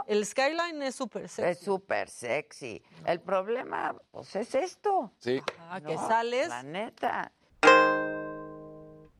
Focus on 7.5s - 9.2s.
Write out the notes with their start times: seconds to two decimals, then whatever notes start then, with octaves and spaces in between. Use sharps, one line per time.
7.63 D#3 G#3 C5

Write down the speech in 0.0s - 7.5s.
El skyline es súper sexy. Es súper sexy. El problema, pues, es esto. Sí. Ah, que ¿no? sales. La neta.